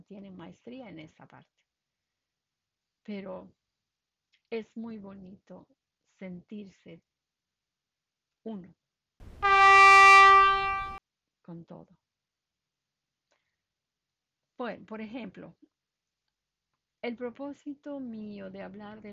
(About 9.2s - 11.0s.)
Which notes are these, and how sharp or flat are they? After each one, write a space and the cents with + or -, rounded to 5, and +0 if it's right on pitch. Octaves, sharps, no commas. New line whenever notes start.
G4 -5